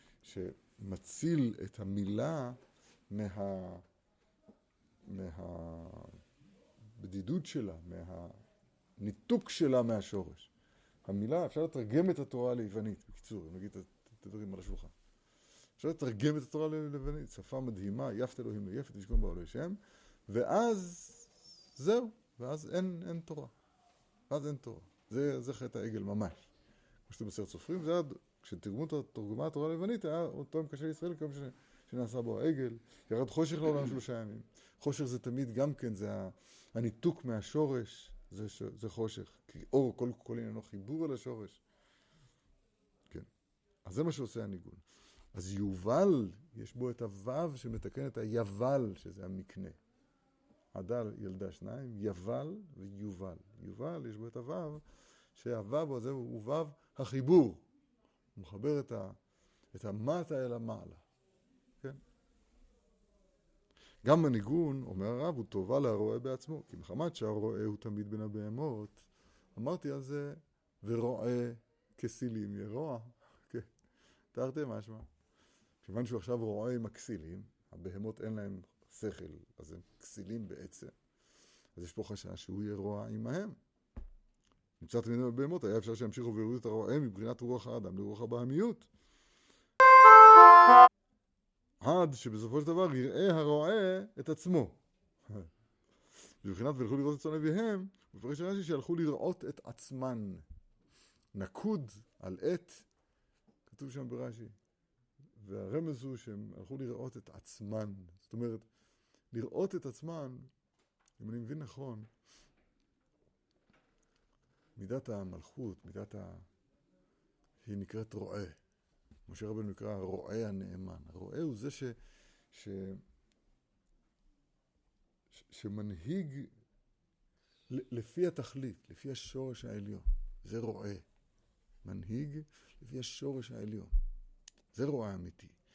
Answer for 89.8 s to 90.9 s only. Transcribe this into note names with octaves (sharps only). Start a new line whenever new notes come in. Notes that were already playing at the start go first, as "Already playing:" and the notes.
Already playing: C5
A4
F4
B3